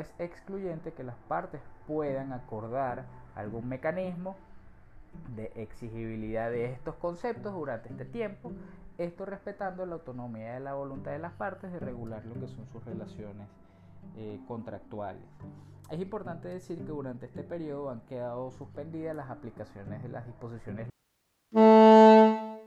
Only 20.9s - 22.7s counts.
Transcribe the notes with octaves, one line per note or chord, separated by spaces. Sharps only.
A3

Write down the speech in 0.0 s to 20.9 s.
es excluyente que las partes puedan acordar algún mecanismo de exigibilidad de estos conceptos durante este tiempo, esto respetando la autonomía de la voluntad de las partes de regular lo que son sus relaciones eh, contractuales. Es importante decir que durante este periodo han quedado suspendidas las aplicaciones de las disposiciones